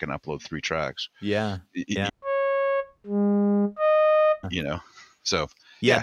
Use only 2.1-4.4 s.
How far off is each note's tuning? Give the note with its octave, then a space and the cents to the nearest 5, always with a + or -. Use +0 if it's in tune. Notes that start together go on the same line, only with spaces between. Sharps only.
C#5 -15
G#3 -35
D#5 -15